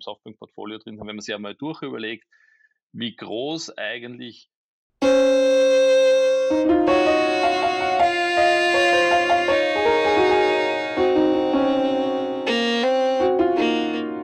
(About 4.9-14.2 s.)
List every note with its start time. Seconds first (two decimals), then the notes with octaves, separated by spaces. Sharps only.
5.02 C#4 C5
6.50 D#4
6.65 D#4
6.69 F4
6.87 F#4 C#5
7.06 D#5
7.43 F5
7.62 F5
7.81 F#5
7.99 F4 F5
8.37 D#5
8.74 C#5
8.93 C5
9.11 F5
9.29 F5
9.48 D#4 C#5
9.75 G#4
9.85 A#4
10.04 G#4
10.17 F#4
10.29 G#4
10.96 C4 F#4
11.16 D#4
11.34 D#4
11.53 C#4
12.46 A#3
12.83 C4
13.20 F#4
13.39 F4
13.57 A#3 D#4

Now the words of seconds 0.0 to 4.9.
Softbank-Portfolio drin haben. Wenn man sich einmal durchüberlegt, wie groß eigentlich